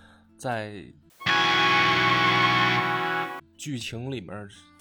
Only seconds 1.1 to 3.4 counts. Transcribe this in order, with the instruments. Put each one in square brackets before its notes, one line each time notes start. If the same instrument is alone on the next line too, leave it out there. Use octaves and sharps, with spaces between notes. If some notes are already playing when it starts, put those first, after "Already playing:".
[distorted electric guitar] B1 G#5 [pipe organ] E3 C#4 F#4 [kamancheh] C#6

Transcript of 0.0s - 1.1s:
在